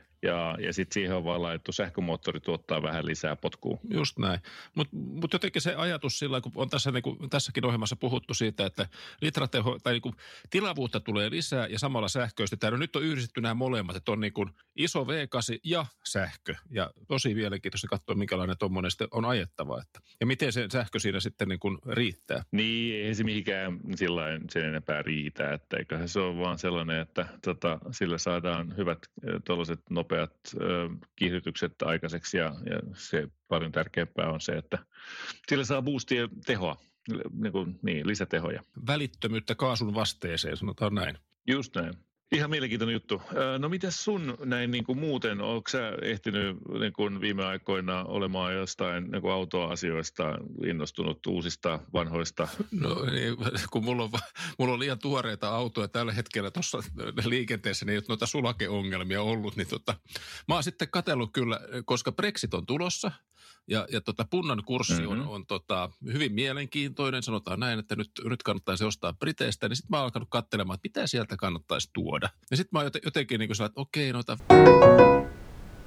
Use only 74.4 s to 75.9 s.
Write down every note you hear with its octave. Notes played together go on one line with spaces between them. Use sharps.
F#2 D#3 F#3 F#4
C#2 B4
B2 F#3 C#5
C#2 B4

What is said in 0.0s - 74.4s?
Ja, ja sitten siihen on vaan laitettu sähkömoottori tuottaa vähän lisää potkua. Just näin. Mutta mut jotenkin se ajatus sillä, kun on tässä niinku, tässäkin ohjelmassa puhuttu siitä, että litrateho, tai niinku, tilavuutta tulee lisää ja samalla sähköistetään. No nyt on yhdistetty nämä molemmat, että on niinku iso V8 ja sähkö. Ja tosi mielenkiintoista katsoa, minkälainen tuommoinen sitten on ajettava. Että. Ja miten se sähkö siinä sitten niinku riittää. Niin, ei se mihinkään sillain sen enempää riitä, että eiköhän se ole vaan sellainen, että tota, sillä saadaan hyvät tuollaiset nopeat ö, kiihdytykset aikaiseksi ja, ja se paljon tärkeämpää on se, että sillä saa boostia tehoa, niin, kuin, niin lisätehoja. Välittömyyttä kaasun vasteeseen, sanotaan näin. Just näin. Ihan mielenkiintoinen juttu. No miten sun näin niin kuin muuten, onko sä ehtinyt niin kuin viime aikoina olemaan jostain niin kuin autoasioista innostunut uusista vanhoista? No niin, kun mulla on, mulla on liian tuoreita autoja tällä hetkellä tuossa liikenteessä, niin ei ole noita sulakeongelmia ollut, niin tota, mä oon sitten katsellut kyllä, koska Brexit on tulossa ja, ja tota, punnan kurssi mm-hmm. on, on tota, hyvin mielenkiintoinen, sanotaan näin, että nyt, nyt kannattaisi ostaa Briteistä, niin sitten mä oon alkanut katselemaan, että mitä sieltä kannattaisi tuoda. Ja sitten mä oon joten- jotenkin niin että okei, noita